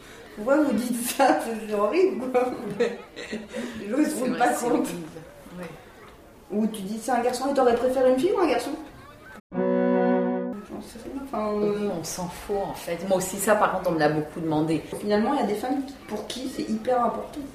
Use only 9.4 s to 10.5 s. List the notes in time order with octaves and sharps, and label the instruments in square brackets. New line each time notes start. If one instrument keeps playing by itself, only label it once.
[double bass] F#3 B3